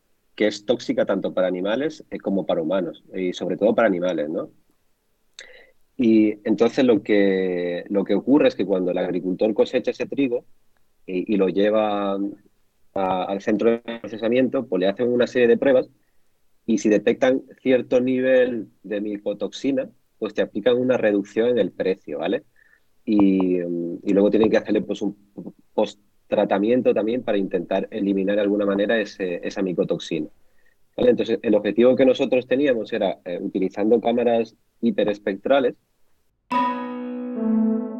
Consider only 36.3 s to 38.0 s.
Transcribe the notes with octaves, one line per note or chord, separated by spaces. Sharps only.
B3 C#5 B5 D#6 A#6
A3